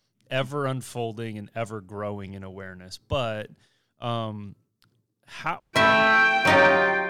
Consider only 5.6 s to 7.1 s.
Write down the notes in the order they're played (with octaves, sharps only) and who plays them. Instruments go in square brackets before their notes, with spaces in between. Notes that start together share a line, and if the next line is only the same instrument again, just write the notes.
[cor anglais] A3 [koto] E4 E5 [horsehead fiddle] G5
[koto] F#3 D#4 G4 [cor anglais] F4